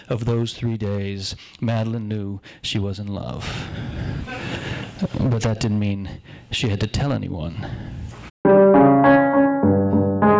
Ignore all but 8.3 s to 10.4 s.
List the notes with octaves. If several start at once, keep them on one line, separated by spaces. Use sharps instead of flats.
G3
C#3
C#4
C#4
G2
G2
G#3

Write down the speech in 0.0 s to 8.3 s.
of those three days, Madeline knew she was in love. But that didn't mean she had to tell anyone,